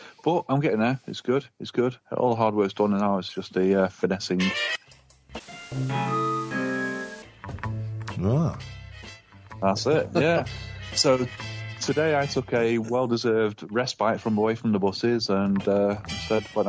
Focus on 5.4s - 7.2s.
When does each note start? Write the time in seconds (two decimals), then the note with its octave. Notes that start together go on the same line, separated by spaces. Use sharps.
5.48 F5
5.72 C3
5.89 C#3 F#3 A3 G#5
6.07 E4 D#6
6.51 G3 C4 D#5 G#6